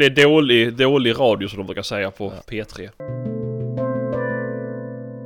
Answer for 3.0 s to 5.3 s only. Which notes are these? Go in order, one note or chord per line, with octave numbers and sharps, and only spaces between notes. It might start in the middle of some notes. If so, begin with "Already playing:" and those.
Already playing: D3 C5 E5
B2
A3
B2
B2
C4 C5 E5
A3
A3 B4 D5
A3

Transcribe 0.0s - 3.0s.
är dålig, dålig radio som de brukar säga på P3.